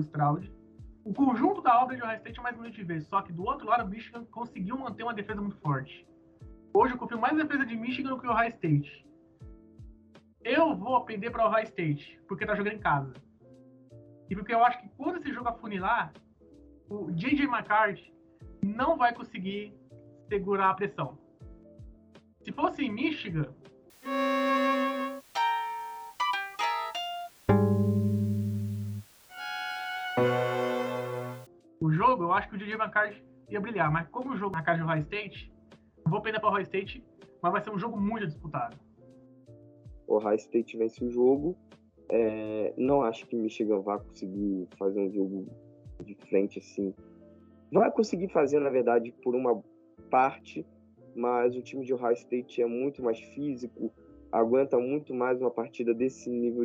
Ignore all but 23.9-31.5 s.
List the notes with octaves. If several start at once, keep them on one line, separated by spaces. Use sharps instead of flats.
C4 C#5
A4 G5 A#5
B5 D6
G4
G#4 A#4 E5 A5
F5
G#2 G3 G#3
F#5 G#5 F6
B2 A4 B4 C5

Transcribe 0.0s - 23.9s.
Stroud. O conjunto da obra de Ohio State é mais bonito de ver, só que do outro lado o Michigan conseguiu manter uma defesa muito forte. Hoje eu confio mais na defesa de Michigan do que o Ohio State. Eu vou aprender para Ohio State, porque tá jogando em casa. E porque eu acho que quando esse jogo afunilar, o J.J. McCarthy não vai conseguir segurar a pressão. Se fosse em Michigan,